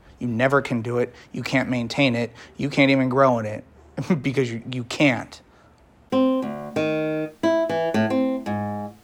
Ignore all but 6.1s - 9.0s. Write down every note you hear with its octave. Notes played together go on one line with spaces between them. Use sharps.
C4
D2
D#3
E4
E3
A2
C4
G#2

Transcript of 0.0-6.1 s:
You never can do it. You can't maintain it. You can't even grow in it because you, you can't.